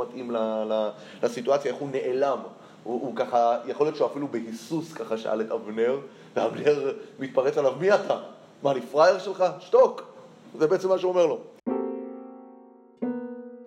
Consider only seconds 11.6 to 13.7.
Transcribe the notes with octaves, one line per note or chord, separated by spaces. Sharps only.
A#3 C4 F#4 G4 A4
A#3 B3